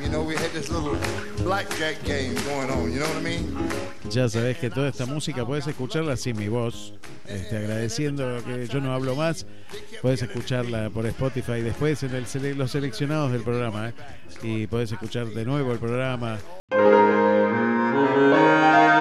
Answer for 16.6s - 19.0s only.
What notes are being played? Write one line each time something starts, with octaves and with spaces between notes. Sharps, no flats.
G#2 C5
A#4
G#4
A#4
C5
A#2
C#3
C3
C#3
D#3 C#5
G5
F5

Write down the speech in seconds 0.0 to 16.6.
You know, we had this little blackjack game going on. You know what I mean? Ya sabes que toda esta música puedes escucharla sin mi voz, este, agradeciendo que yo no hablo más. Puedes escucharla por Spotify después en el sele- los seleccionados del programa ¿eh? y puedes escuchar de nuevo el programa,